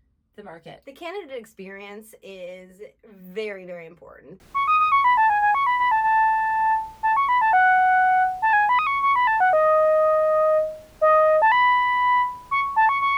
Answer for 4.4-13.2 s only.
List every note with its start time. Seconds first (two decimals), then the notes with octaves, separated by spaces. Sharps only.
4.54 C#6
4.68 D#6
4.80 D#6
4.92 C#6
5.04 B5
5.17 A5
5.30 G#5
5.42 G#5
5.55 C#6
5.66 B5
5.80 B5
5.91 A5
6.04 A5
7.03 A5
7.16 C#6
7.29 B5
7.41 A5
7.53 F#5
8.42 A5
8.53 G#5
8.69 B5
8.79 D#6
8.87 C#6
9.03 C#6
9.16 B5
9.27 A5
9.40 F#5
9.53 D#5
11.01 D#5
11.42 A5
11.52 B5
12.51 C#6
12.76 A5
12.89 C#6
13.02 C#6